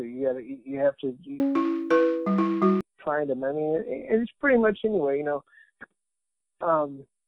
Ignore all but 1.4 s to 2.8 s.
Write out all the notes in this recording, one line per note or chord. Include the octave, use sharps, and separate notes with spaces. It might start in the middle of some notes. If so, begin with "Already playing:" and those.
Already playing: C#4 C#5
E4
E4 B4
G3
E4
G3 F#4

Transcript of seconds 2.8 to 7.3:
find them. I mean, it's pretty much anyway. You know, um,